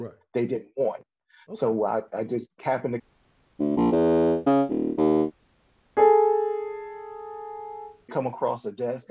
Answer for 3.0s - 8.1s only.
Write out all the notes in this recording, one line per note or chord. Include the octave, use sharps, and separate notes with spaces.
D2
A#1
E2
C#3
D#1
D#2
G#4 A4